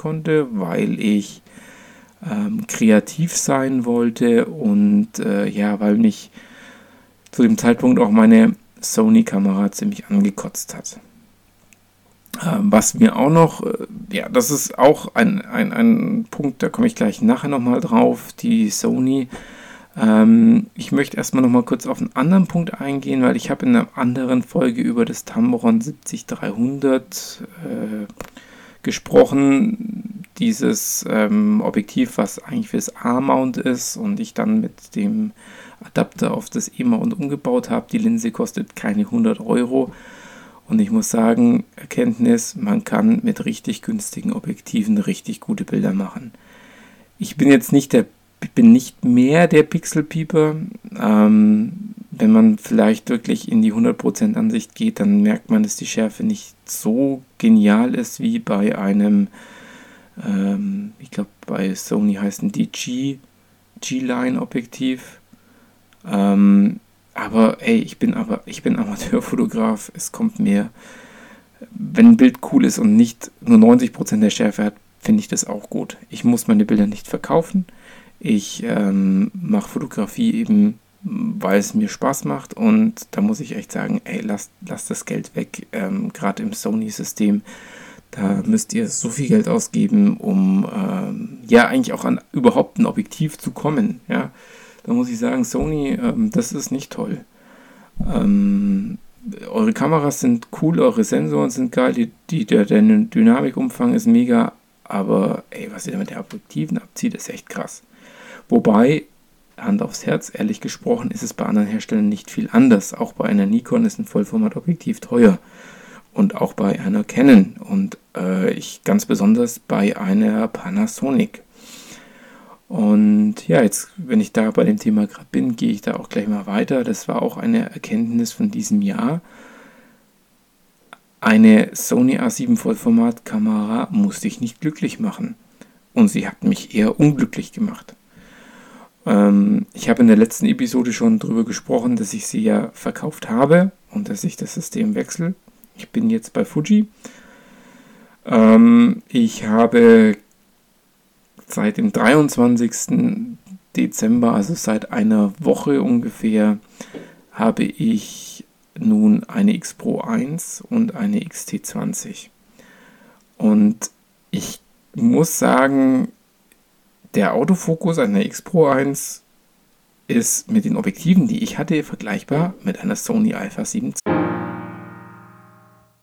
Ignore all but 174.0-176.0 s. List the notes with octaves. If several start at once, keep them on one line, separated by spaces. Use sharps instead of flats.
G2 A#2 D#3 F3 G#3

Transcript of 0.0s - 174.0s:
konnte, weil ich ähm, kreativ sein wollte und äh, ja, weil mich zu dem Zeitpunkt auch meine Sony-Kamera ziemlich angekotzt hat. Ähm, was mir auch noch, äh, ja, das ist auch ein, ein, ein Punkt, da komme ich gleich nachher nochmal drauf, die Sony. Ähm, ich möchte erstmal nochmal kurz auf einen anderen Punkt eingehen, weil ich habe in einer anderen Folge über das Tamron 70300 äh, gesprochen. Dieses ähm, Objektiv, was eigentlich fürs A-Mount ist und ich dann mit dem Adapter auf das E-Mount umgebaut habe. Die Linse kostet keine 100 Euro. Und ich muss sagen, Erkenntnis, man kann mit richtig günstigen Objektiven richtig gute Bilder machen. Ich bin jetzt nicht der, bin nicht mehr der Pixelpieper. Ähm, wenn man vielleicht wirklich in die 100% Ansicht geht, dann merkt man, dass die Schärfe nicht so genial ist wie bei einem, ähm, ich glaube bei Sony heißen DG G-Line-Objektiv. Ähm, aber ey, ich bin aber ich bin Amateurfotograf. Es kommt mir, wenn ein Bild cool ist und nicht nur 90% der Schärfe hat, finde ich das auch gut. Ich muss meine Bilder nicht verkaufen. Ich ähm, mache Fotografie eben, weil es mir Spaß macht und da muss ich echt sagen, ey, lasst, lasst das Geld weg. Ähm, Gerade im Sony-System, da müsst ihr so viel Geld ausgeben, um ähm, ja eigentlich auch an überhaupt ein Objektiv zu kommen. Ja, da muss ich sagen, Sony, ähm, das ist nicht toll. Ähm, eure Kameras sind cool, eure Sensoren sind geil, die, die, der, der Dynamikumfang ist mega, aber ey, was ihr da mit den Objektiven abzieht, ist echt krass. Wobei, Hand aufs Herz, ehrlich gesprochen, ist es bei anderen Herstellern nicht viel anders. Auch bei einer Nikon ist ein Vollformatobjektiv teuer. Und auch bei einer Canon. Und äh, ich ganz besonders bei einer Panasonic. Und ja, jetzt, wenn ich da bei dem Thema gerade bin, gehe ich da auch gleich mal weiter. Das war auch eine Erkenntnis von diesem Jahr. Eine Sony A7 Vollformat-Kamera musste ich nicht glücklich machen. Und sie hat mich eher unglücklich gemacht. Ähm, ich habe in der letzten Episode schon darüber gesprochen, dass ich sie ja verkauft habe und dass ich das System wechsle. Ich bin jetzt bei Fuji. Ähm, ich habe seit dem 23. Dezember, also seit einer Woche ungefähr, habe ich nun eine X Pro 1 und eine XT20. Und ich muss sagen, der Autofokus einer X Pro 1 ist mit den Objektiven, die ich hatte, vergleichbar mit einer Sony Alpha 7